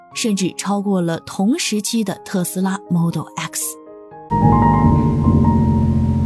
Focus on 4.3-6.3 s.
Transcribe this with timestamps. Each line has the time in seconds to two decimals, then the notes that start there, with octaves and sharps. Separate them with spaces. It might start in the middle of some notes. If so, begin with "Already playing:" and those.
Already playing: A#1 G#2 D#3 A#3 A#5
4.42 A#1 G#2 D#3 A#3 G#5
4.52 C6
4.62 A#5
4.73 C6
4.83 F1 D#2 D3 F3
5.24 F1 D#2 D3 F3 C6
5.44 A#5